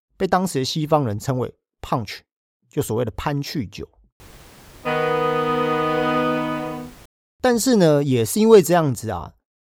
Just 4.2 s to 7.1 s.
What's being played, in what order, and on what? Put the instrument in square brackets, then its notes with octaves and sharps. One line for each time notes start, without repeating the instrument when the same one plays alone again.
[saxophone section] D#3 B3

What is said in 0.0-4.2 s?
被当时的西方人称为 punch，就所谓的潘趣酒。